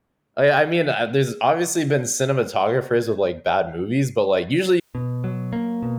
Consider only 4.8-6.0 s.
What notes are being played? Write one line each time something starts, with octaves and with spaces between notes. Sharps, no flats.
B2
F#3
A#3
B2